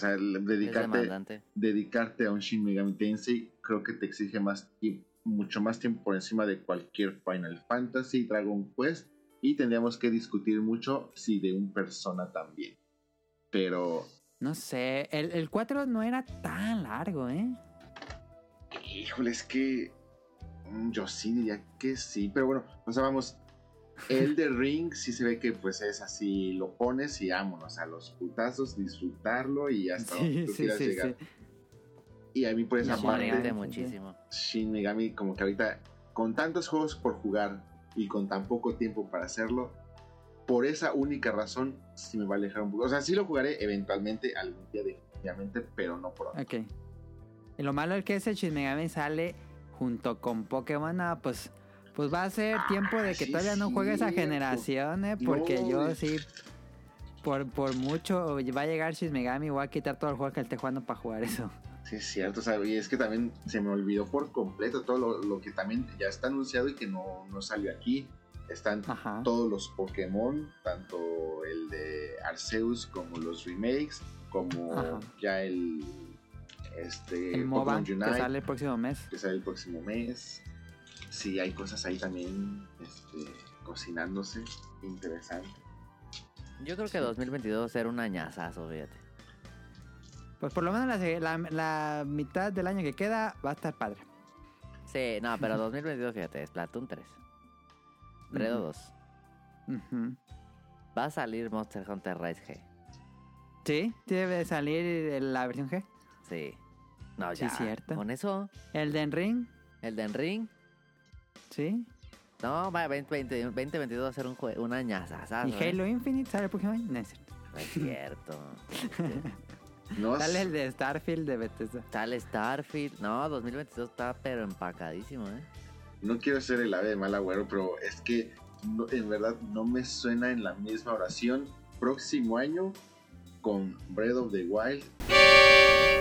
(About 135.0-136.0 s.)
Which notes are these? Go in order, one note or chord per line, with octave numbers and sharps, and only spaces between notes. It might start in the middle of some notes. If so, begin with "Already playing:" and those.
G4 C#5 D5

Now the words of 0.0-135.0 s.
O sea, dedicarte a un Shin Megami Tensei creo que te exige más tiempo mucho más tiempo por encima de cualquier Final Fantasy, Dragon Quest, y tendríamos que discutir mucho si de un persona también. Pero, No sé, el, el 4 no era tan largo, ¿eh? híjole, es que mm, yo sí diría que sí, pero bueno, o sea, vamos, el de Ring sí se ve que pues es así, lo pones y vámonos a los putazos, disfrutarlo y hasta donde Sí, tú sí, quieras sí, llegar. Y a mí por esa parte... Muchísimo. Shin Megami como que ahorita con tantos juegos por jugar y con tan poco tiempo para hacerlo, por esa única razón sí me va a alejar un poco. O sea, sí lo jugaré eventualmente algún día definitivamente, pero no por ahora. Ok. Y lo malo es que ese Shin Megami sale junto con Pokémon. ah, pues, pues va a ser Ah, tiempo de que sí, todavía no juegue esa generación, ¿eh? Porque No, yo sí. Por, por mucho va a llegar Shin Megami. Voy a quitar todo el juego que esté jugando para jugar eso. Sí, es cierto, o sea, y es que también se me olvidó por completo todo lo, lo que también ya está anunciado y que no, no salió aquí. Están Ajá. todos los Pokémon, tanto el de Arceus como los remakes, como Ajá. ya el este El MOBA Pokémon que Unite. sale el próximo mes. que sale el próximo mes. Sí, hay cosas ahí también este, cocinándose. Interesante. Yo creo que 2022 será un añazazo, fíjate. Pues por lo menos la, la- la mitad del año que queda va a estar padre. Sí, no, pero 2022, fíjate, es Platoon 3. Bredo 2. Ujú. Va a salir Monster Hunter Rise G. Sí, debe de salir la versión G. Sí. No, Sí, ya. cierto. Con eso, El de Ring, el de Ring. sí. No, va, 2020 2022 va a ser un, un añazazazo. y ¿eh? Halo Infinite sale año. No es cierto. No es cierto. No Sale sé- el de Starfield de Bethesda. Sale Starfield. No, 2022 está pero empacadísimo, ¿eh? no quiero ser el ave de mal agüero, pero es que no- en verdad no me suena en la misma oración. Próximo año con Breath of the Wild